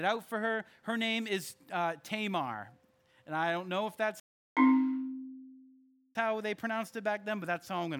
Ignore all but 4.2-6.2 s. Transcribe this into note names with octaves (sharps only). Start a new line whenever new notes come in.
C4 D#4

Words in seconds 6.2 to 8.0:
how they pronounced it back then, but that's how I'm going